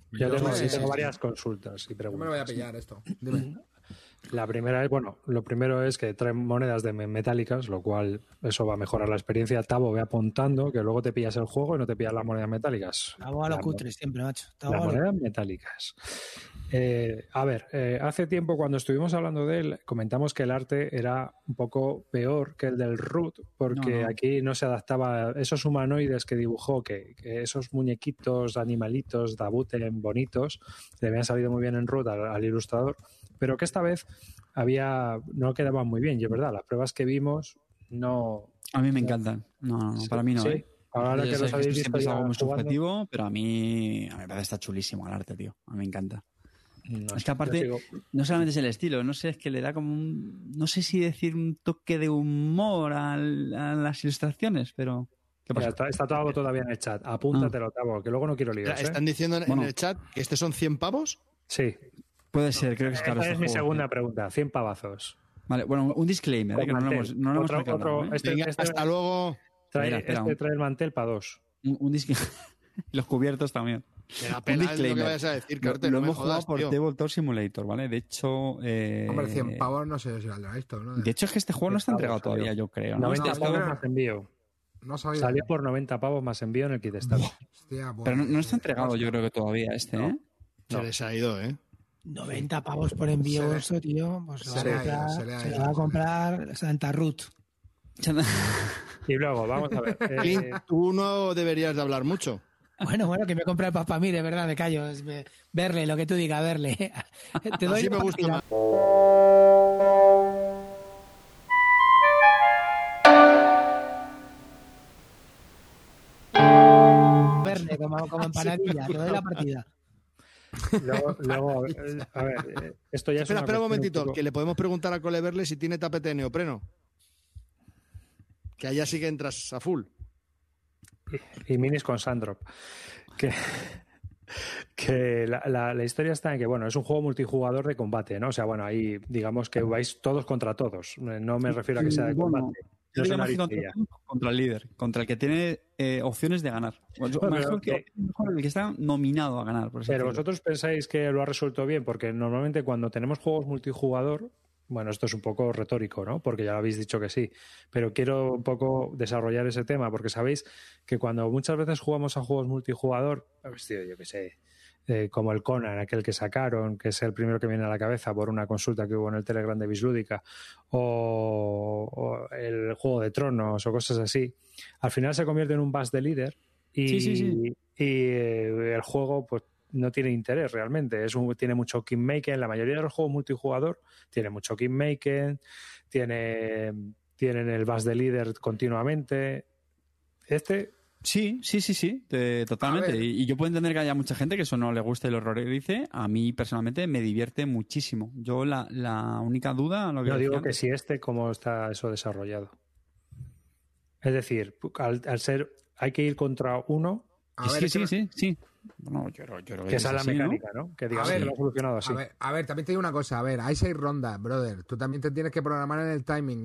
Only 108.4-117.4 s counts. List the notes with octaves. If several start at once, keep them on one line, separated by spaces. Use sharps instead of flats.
A2
G3
G3
B5
C6
D5
G#5
F5
C3 D4 D5 F#5
D3 A3 G#4 G5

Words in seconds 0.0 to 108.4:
Yo tengo, sí, tengo varias consultas y Yo me lo voy a preguntas. pillar esto. Dime. La primera es, bueno, lo primero es que traen monedas de me- metálicas, lo cual eso va a mejorar la experiencia. Tavo, ve apuntando que luego te pillas el juego y no te pillas las monedas metálicas. Estamos a los cutres siempre, macho. Estamos Las a lo- monedas metálicas. Eh, a ver, eh, hace tiempo cuando estuvimos hablando de él, comentamos que el arte era un poco peor que el del Root, porque No, no. aquí no se adaptaba a esos humanoides que dibujó, que, que esos muñequitos, animalitos, dabuten bonitos, le habían salido muy bien en Root al, al ilustrador, pero que esta vez había no quedaban muy bien, y es verdad, las pruebas que vimos no... A mí me encantan. No, no, no, para mí no, Sí. ¿eh? Ahora que los habéis visto siempre es algo muy subjetivo, pero a mí, a mí me parece está chulísimo el arte, tío. A mí me encanta. No es que aparte, no solamente es el estilo, no sé, es que le da como un, no sé si decir un toque de humor a, las ilustraciones, pero... ¿Qué Mira, pasa? está, está todo todavía en el chat. Apúntatelo, Tavo, que luego no quiero líos. ¿eh? Están diciendo en, en Bueno. el chat que estos son 100 pavos. Sí. Puede ser, creo que es caro Esa este es mi juego, segunda sí. pregunta. 100 pavazos. Vale, bueno, un disclaimer, ¿eh? que no lo hemos, no lo Otro- ¿eh? este- Venga, este- hasta luego. Trae, espera, este un- trae el mantel para dos. Un, un disc- Los cubiertos también. Me da pena lo que vayas a decir, Carter. Lo, no hemos jodas, jugado por tío. Tabletop Simulator, ¿vale? De hecho... eh, Hombre, 100 pavos no sé si valdrá esto, ¿no? De hecho, es que este juego no está entregado todavía, yo creo. ¿no? 90 no, pavos más envío. No sabía. Salió por 90 pavos más envío en el kit Start. Hostia, Pero no, no está entregado, yo creo que todavía este, ¿eh? Se les ha ido, ¿eh? 90 pavos por envío, Se eso, tío. Pues se, va le ido. va a comprar Santa Ruth. Y luego, vamos a ver. eh, tú no deberías de hablar mucho. Bueno, bueno, que me compre el papá, mire, verdad, me callo. Me- verle, lo que tú digas, verle. Te doy Así la me gusta partida, más.